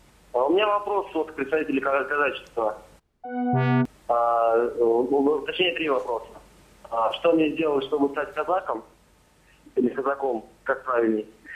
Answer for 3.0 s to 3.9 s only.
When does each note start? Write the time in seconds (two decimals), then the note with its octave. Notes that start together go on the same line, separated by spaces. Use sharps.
3.24 B3 F#5
3.53 C3